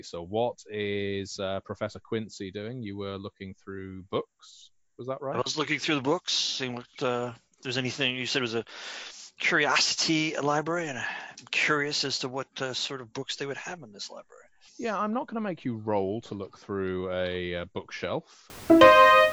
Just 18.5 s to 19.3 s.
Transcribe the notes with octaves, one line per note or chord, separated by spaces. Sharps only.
E4
C5 D#5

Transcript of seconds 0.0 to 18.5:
So, what is uh, Professor Quincy doing? You were looking through books. Was that right? I was looking through the books, seeing what uh, there's anything. You said was a curiosity library, and I'm curious as to what uh, sort of books they would have in this library. Yeah, I'm not going to make you roll to look through a, uh bookshelf.